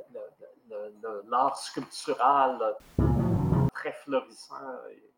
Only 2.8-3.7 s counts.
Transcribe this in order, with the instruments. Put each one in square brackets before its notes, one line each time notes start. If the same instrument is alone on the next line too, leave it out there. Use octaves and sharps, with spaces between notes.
[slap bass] C#2 A#2
A2 F3 F#3
F1 F#2 D#3 F#3
D#2 C3 F3 G#3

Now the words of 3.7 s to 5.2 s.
très florissant et